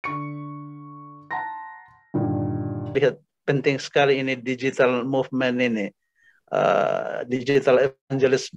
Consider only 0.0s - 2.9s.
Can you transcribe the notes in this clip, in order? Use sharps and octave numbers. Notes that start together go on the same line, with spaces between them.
D3 C#6 C#7
F#5 A5 A#5 C6 A#6
G2 A#2 D3 D#3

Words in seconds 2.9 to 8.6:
lihat penting sekali ini digital movement ini. Uh, digital evangelist